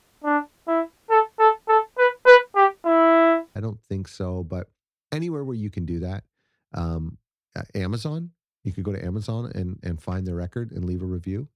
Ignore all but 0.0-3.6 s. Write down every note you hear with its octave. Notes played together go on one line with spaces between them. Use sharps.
D4
E4
A4
A4
A4
B4
B4
G4
E4